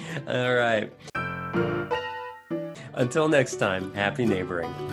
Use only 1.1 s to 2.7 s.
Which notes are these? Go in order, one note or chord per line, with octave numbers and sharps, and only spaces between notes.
F1 E6 G6 D7
A#1 G2 A#2 D3 A#4 F6
B4 A5 A#6 F7
E3 D4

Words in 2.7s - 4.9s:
Until next time, happy neighboring.